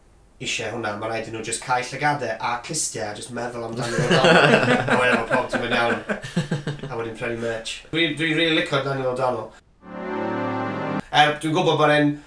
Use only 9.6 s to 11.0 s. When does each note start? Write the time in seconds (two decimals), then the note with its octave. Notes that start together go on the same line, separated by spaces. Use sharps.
9.80 A2 F#3 C4 D4
10.52 G#2 D#3 G3 C4 D4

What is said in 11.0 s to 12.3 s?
Er, dwi'n gwybod bod e'n